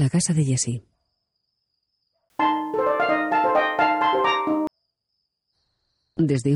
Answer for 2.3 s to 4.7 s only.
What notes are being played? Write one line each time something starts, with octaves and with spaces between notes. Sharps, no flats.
D#4 A5 C6
A4 C5
D5
F5
D#4 D#5
F5 A5
A4 C5
D#5 G5
D#4 F5 A5
A5 C6
G4 C5
A#5 D6
D#4